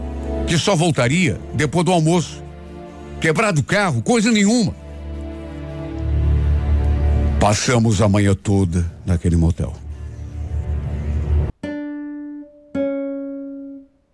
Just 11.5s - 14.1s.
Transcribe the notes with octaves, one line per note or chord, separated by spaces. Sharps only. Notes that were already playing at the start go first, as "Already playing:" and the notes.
D4
C#4